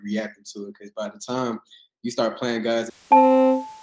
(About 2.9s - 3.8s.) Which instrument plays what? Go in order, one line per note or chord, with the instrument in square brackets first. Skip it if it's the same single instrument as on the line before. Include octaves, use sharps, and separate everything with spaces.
[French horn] C4 [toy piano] A5